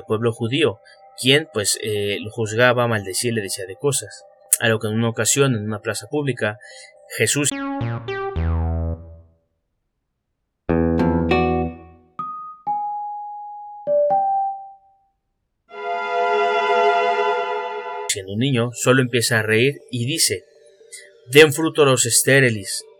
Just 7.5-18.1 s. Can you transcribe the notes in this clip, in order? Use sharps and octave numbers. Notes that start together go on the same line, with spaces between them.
C#4
A#2
G4
E2
E2
F2
F#4 D5
D#6
G#5
D5
G5
G#4 B4 F5 A5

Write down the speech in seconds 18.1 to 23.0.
siendo un niño, solo empieza a reír y dice, Den fruto a los estériles,